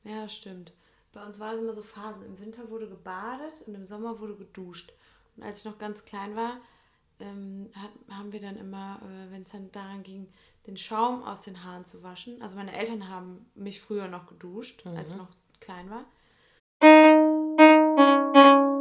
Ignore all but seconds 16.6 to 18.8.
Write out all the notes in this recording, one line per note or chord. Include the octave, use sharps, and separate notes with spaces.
D#4
D#4
C#4
C#4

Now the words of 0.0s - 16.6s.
Ja, stimmt. Bei uns war es immer so Phasen. Im Winter wurde gebadet und im Sommer wurde geduscht. Und als ich noch ganz klein war, ähm, hat, haben wir dann immer, äh, wenn es dann daran ging, den Schaum aus den Haaren zu waschen. Also meine Eltern haben mich früher noch geduscht, als ich noch klein war.